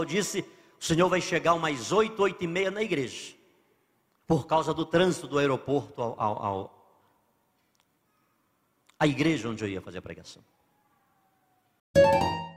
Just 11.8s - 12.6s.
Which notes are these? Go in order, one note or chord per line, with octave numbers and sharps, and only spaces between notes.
C#5
A5
G5
A#5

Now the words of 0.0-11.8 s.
disse: o senhor vai chegar umas oito, oito e meia na igreja. Por causa do trânsito do aeroporto ao, ao, ao a igreja onde eu ia fazer a pregação.